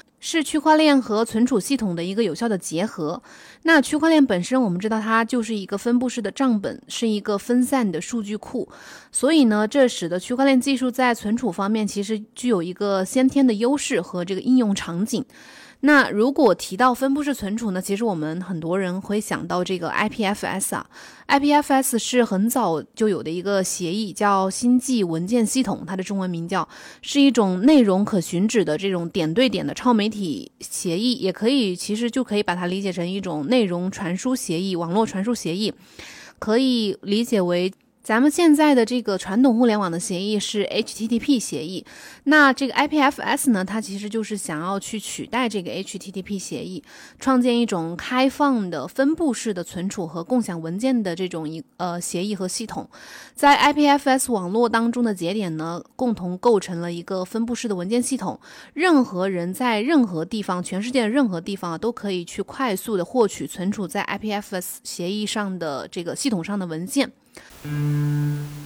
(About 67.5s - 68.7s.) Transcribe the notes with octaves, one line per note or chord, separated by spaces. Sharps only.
D3